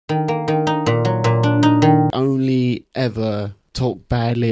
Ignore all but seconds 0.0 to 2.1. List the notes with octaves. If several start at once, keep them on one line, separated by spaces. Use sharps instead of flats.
D#3
A#3
D#3
D#4
A#2
F#3
A#2
D4
D#4
D#3